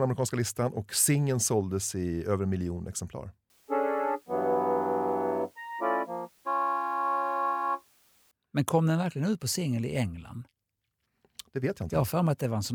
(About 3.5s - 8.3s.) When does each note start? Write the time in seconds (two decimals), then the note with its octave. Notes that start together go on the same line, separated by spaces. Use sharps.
3.70 C#4 D4 G#4 A4
4.29 G2 E3 F#3 B3
5.57 A#5
5.81 A3 C#4 E4 F4 D5
6.07 F3 A#3
6.46 C#4 F4 C#5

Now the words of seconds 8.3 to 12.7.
Men kom den verkligen ut på singel i England? Det vet jag inte. Jag har för mig att det var en sån